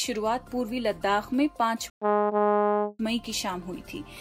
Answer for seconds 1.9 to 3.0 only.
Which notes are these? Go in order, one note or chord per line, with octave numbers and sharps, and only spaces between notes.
G#3
G#3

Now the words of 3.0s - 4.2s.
मई की शाम हुई थी,